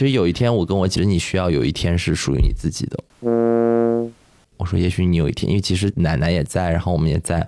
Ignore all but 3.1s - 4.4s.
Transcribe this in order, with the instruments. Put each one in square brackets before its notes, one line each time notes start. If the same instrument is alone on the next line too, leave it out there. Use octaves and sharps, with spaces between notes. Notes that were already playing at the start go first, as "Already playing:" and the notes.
[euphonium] A#2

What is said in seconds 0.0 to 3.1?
实有一天，我跟我姐，你需要有一天是属于你自己的。